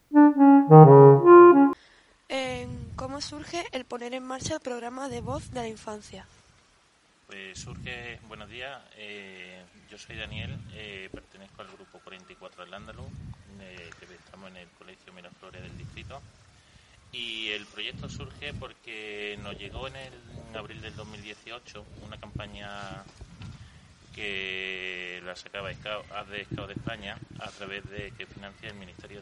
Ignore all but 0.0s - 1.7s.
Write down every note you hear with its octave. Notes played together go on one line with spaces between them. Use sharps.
D4
C#4
D#3
C#3
F4
C#4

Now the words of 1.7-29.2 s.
¿Cómo surge el poner en marcha el programa de voz de la infancia? Pues surge, buenos días, eh, yo soy Daniel, eh, pertenezco al grupo 44 del Ándalus, eh, que estamos en el Colegio Miraflores del Distrito. Y el proyecto surge porque nos llegó en, el, en abril del 2018 una campaña que la sacaba Haz de Scout de España a través de que financia el Ministerio